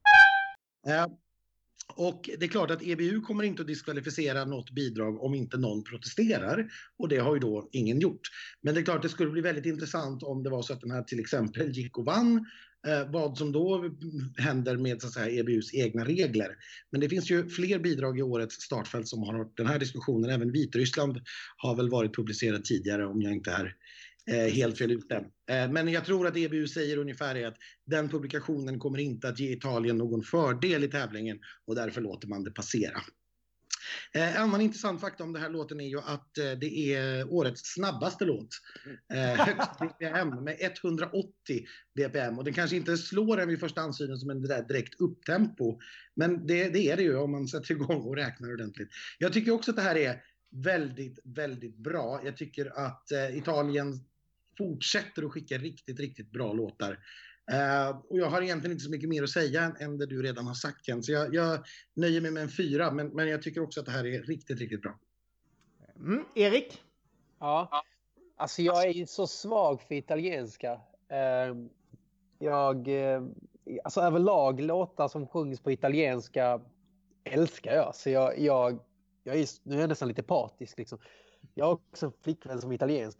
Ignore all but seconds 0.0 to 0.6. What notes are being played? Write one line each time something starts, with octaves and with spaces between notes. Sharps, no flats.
G#5
G5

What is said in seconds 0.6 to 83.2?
Eh, och det är klart att EBU kommer inte att diskvalificera något bidrag om inte någon protesterar. Och det har ju då ingen gjort. Men det är klart det skulle bli väldigt intressant om det var så att den här till exempel gick och vann. Eh, vad som då händer med så att säga, EBUs egna regler. Men det finns ju fler bidrag i årets startfält som har den här diskussionen. Även Vitryssland har väl varit publicerat tidigare om jag inte är Eh, helt fel ute. Eh, men jag tror att EBU säger ungefär är att den publikationen kommer inte att ge Italien någon fördel i tävlingen och därför låter man det passera. Eh, en eh, annan intressant fakta om den här låten är ju att eh, det är årets snabbaste låt. Eh, högst BPM med 180 BPM och den kanske inte slår den vid första ansynen som en direkt upptempo. Men det, det är det ju om man sätter igång och räknar ordentligt. Jag tycker också att det här är väldigt, väldigt bra. Jag tycker att eh, Italien fortsätter att skicka riktigt, riktigt bra låtar. Uh, och jag har egentligen inte så mycket mer att säga än, än det du redan har sagt Ken. Så jag, jag nöjer mig med en fyra, men, men jag tycker också att det här är riktigt, riktigt bra. Mm. Erik? Ja, alltså jag är ju så svag för italienska. Uh, jag, uh, alltså överlag låtar som sjungs på italienska älskar jag. Så jag, jag, jag är, nu är jag nästan lite patisk liksom. Jag har också en flickvän som är italiensk.